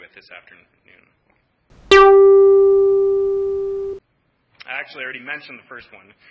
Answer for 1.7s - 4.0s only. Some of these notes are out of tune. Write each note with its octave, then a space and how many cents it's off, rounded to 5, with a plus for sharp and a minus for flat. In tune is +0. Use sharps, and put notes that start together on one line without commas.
G4 +5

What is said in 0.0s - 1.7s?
with this afternoon.